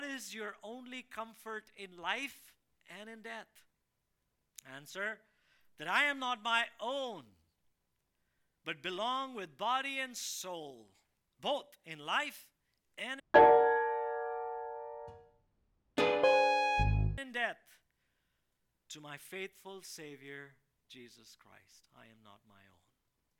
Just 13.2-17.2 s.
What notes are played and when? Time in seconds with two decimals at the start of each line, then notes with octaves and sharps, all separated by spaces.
13.34 A#4 D5 F#5 A5 G#6
15.98 D4 G#4 B4
16.23 C5 G#5
16.79 G#1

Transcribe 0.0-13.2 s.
is your only comfort in life and in death? Answer, that I am not my own, but belong with body and soul, both in life and